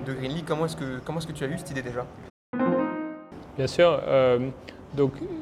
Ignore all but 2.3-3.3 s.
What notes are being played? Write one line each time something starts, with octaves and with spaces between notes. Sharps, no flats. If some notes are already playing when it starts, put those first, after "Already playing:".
B3
C4
F3
C4
D#4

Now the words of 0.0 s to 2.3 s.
de Greenly Comment est-ce que, comment est-ce que tu as eu cette idée déjà?